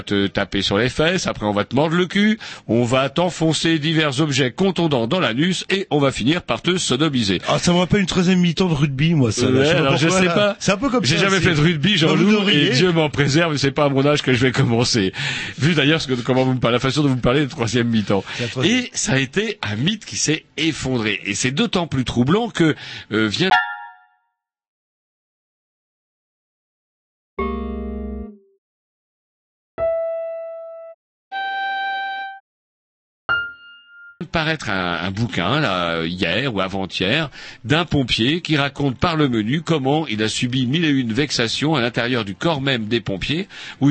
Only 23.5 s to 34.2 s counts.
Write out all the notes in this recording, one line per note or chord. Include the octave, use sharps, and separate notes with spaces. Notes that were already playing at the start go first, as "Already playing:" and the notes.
F#5 G#5 A#5 F6 G#6 A6
C2 G#3 A#3 G4 D#5
E5
G5
F6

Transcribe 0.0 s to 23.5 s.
te taper sur les fesses, après on va te mordre le cul, on va t'enfoncer divers objets contondants dans l'anus et on va finir par te sodomiser. Ah ça me rappelle une 13 mi-temps de rugby moi ça. Ouais, pas alors je sais là. pas. C'est un peu comme J'ai jamais fait de rugby, Jean-Loup, et Dieu m'en préserve, c'est pas à mon âge que je vais commencer. Vu d'ailleurs ce que, comment vous me parlez, la façon dont vous parlez de troisième mi-temps. Et ça a été un mythe qui s'est effondré. Et c'est d'autant plus troublant que euh, vient